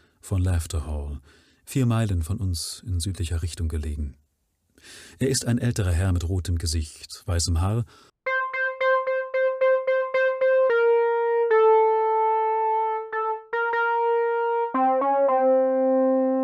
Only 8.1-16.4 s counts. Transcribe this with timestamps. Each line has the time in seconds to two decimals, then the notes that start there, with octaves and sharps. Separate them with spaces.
8.26 C5
8.53 C5
8.80 C5
9.07 C5
9.34 C5
9.61 C5
9.87 C5
10.14 C5
10.41 C5
10.69 A#4
11.50 A4
13.12 A4
13.53 A#4
13.73 A#4
14.74 C4
15.01 C#4
15.28 C4